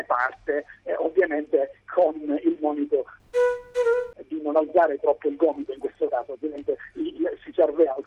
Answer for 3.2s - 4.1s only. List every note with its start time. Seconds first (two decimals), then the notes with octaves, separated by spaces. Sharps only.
3.34 B4
3.76 B4
3.84 A#4
3.93 B4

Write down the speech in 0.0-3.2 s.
parte, eh, ovviamente con il monito